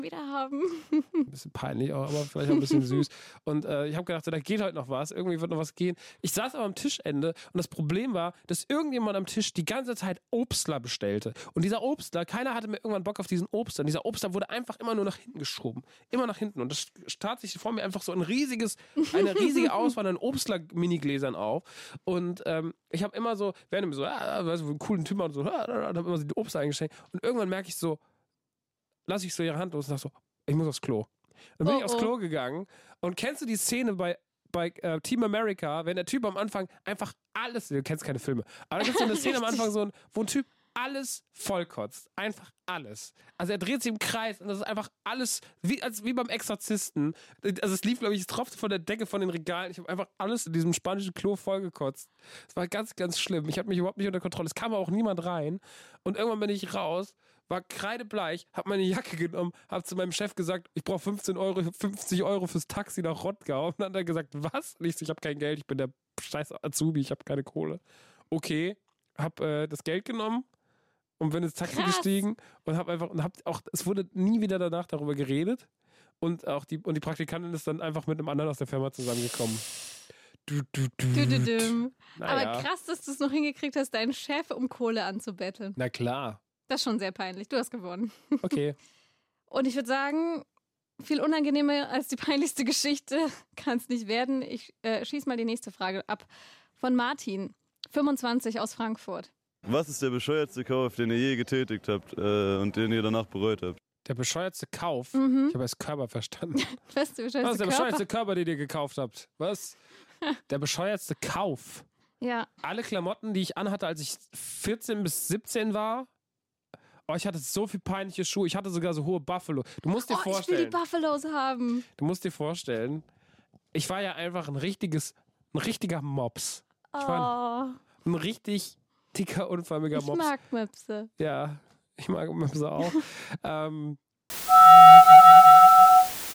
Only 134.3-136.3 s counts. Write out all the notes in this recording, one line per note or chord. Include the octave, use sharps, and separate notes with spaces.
F#5 E6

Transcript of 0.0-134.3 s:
wieder haben. Ein bisschen peinlich, auch, aber vielleicht auch ein bisschen süß. Und äh, ich habe gedacht, so, da geht heute noch was. Irgendwie wird noch was gehen. Ich saß aber am Tischende und das Problem war, dass irgendjemand am Tisch die ganze Zeit Obstler bestellte. Und dieser Obstler, keiner hatte mehr irgendwann Bock auf diesen Obstler. Und dieser Obstler wurde einfach immer nur nach hinten geschoben. Immer nach hinten. Und das tat sich vor mir einfach so ein riesiges, eine riesige Auswahl an Obstler-Minigläsern auf. Und ähm, ich habe immer so, während mir so, ah, weißt du, einen coolen Typ und so, ah, ah, und habe immer so die Obstler eingeschenkt. Und irgendwann merke ich so, lasse ich so ihre Hand los und sag so, ich muss aufs Klo. Dann bin Oh, ich aufs oh. Klo gegangen und kennst du die Szene bei, bei äh, Team America, wenn der Typ am Anfang einfach alles, du kennst keine Filme, aber da gibt es so eine Szene am Anfang, so ein, wo ein Typ alles vollkotzt. Einfach alles. Also er dreht sich im Kreis und das ist einfach alles, wie, als, wie beim Exorzisten. Also es lief, glaube ich, es tropfte von der Decke von den Regalen. Ich habe einfach alles in diesem spanischen Klo vollgekotzt. Es war ganz, ganz schlimm. Ich hatte mich überhaupt nicht unter Kontrolle. Es kam auch niemand rein. Und irgendwann bin ich raus, war kreidebleich, habe meine Jacke genommen, habe zu meinem Chef gesagt, ich brauche 15 Euro, 50 Euro fürs Taxi nach Rottgau. Und dann hat er gesagt, was? Und ich habe kein Geld, ich bin der scheiß Azubi, ich habe keine Kohle. Okay, habe äh, das Geld genommen und bin ins Taxi Krass. gestiegen und habe einfach und hab auch es wurde nie wieder danach darüber geredet und auch die und die Praktikantin ist dann einfach mit einem anderen aus der Firma zusammengekommen. Du, du, du. Düdüdüm. Naja. Aber krass, dass du es noch hingekriegt hast, deinen Chef um Kohle anzubetteln. Na klar. Das ist schon sehr peinlich. Du hast gewonnen. Okay. Und ich würde sagen, viel unangenehmer als die peinlichste Geschichte kann es nicht werden. Ich äh, schieß mal die nächste Frage ab. Von Martin, 25 aus Frankfurt. Was ist der bescheuertste Kauf, den ihr je getätigt habt äh, und den ihr danach bereut habt? Der bescheuertste Kauf. Mhm. Ich habe als Körper verstanden. Weißt du, Was ist der Körper? bescheuerste Körper, den ihr gekauft habt? Was? Der bescheuerste Kauf. Ja, Alle Klamotten, die ich anhatte, als ich 14 bis 17 war. Oh, ich hatte so viel peinliche Schuhe. Ich hatte sogar so hohe Buffalo. Du musst dir oh, ich will vorstellen. die Buffalos haben. Du musst dir vorstellen, ich war ja einfach ein richtiges, ein richtiger Mops. Ich war Oh, ein, ein richtig dicker, unförmiger ich Mops. mag Möpse. Ja, ich mag Möpse auch. ähm,